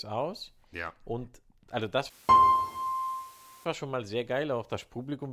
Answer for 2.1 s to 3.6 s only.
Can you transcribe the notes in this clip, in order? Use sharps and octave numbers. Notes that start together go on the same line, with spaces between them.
C6